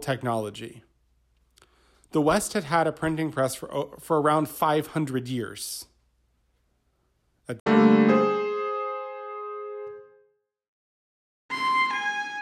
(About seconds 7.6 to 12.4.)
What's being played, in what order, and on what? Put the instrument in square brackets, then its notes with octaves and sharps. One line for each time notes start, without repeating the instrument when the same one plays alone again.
[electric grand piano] D3 G3 A3 A#3
G#4 C5
[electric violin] C6
G#5